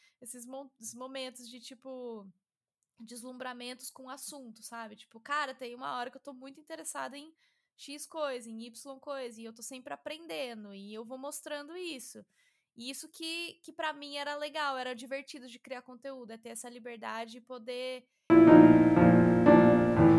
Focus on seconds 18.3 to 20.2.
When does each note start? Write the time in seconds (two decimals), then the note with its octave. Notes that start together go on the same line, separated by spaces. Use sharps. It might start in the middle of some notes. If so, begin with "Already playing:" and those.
Already playing: A#2 F3 E4 F4
18.47 A#2 F3 D#4
18.96 A#2 F3
19.46 A#2 F3 D4
19.96 A2 E3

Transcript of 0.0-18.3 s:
esses, esses momentos de tipo deslumbramentos com o assunto, sabe? Tipo, cara, tem uma hora que eu tô muito interessada em X coisa, em Y coisa, e eu tô sempre aprendendo, e eu vou mostrando isso. E isso que, que para mim era legal, era divertido de criar conteúdo, é ter essa liberdade e poder